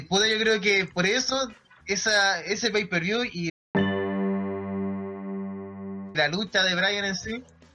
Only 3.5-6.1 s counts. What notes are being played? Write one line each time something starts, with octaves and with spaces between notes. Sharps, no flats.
G2 A6 F#7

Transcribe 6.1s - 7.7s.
la lucha de Brian en sí